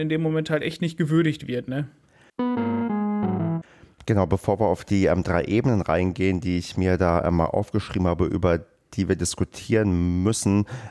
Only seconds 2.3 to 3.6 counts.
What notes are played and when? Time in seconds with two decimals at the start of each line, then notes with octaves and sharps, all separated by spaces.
2.39 B3
2.56 G#2 A#3
2.89 G#3
3.22 G#2 F#3
3.39 E3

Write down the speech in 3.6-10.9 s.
Genau, bevor wir auf die ähm, drei Ebenen reingehen, die ich mir da ähm, mal aufgeschrieben habe, über die wir diskutieren müssen,